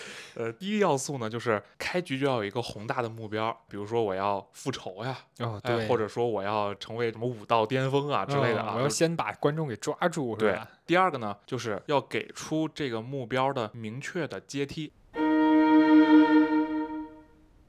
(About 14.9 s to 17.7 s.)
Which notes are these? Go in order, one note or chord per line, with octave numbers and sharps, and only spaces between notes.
D#4 A#4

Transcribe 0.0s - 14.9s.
呃，第一要素呢，就是开局就要有一个宏大的目标，比如说我要复仇呀，哦，哎，对，或者说我要成为什么武道巅峰啊之类的啊。我要先把观众给抓住，是对吧？，第二个呢，就是要给出这个目标的明确的阶梯。